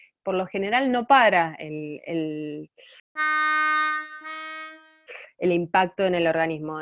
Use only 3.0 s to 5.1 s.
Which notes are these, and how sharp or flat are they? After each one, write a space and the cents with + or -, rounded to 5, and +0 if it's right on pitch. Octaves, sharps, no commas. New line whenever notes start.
D#4 -25
D#4 +20